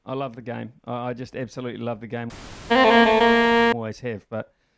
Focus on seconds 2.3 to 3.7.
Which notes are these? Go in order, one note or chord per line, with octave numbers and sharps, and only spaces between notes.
A#3
C4
A3
A#3
A3
A#3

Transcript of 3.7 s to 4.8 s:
Always have. But